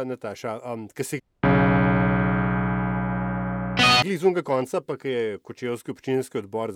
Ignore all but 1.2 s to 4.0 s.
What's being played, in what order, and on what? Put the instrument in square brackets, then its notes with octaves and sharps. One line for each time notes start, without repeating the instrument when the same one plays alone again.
[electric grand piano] B1 C#3
[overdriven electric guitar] B3 D#5